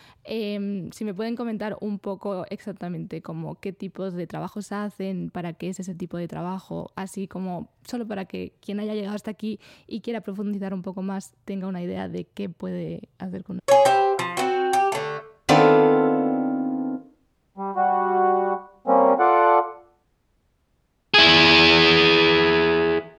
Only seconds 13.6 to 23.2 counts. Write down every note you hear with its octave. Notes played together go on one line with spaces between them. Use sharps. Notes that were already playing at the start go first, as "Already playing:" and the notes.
G#4 C#5
G4 C5 E5
F3
C4 F#4
G4
D3 A3
D#3 B3 C4 D4 F4 A4
G3
G3 F#4
G3 A#3 C4 C#4
F4 A4 D5 F#5
E4 G#4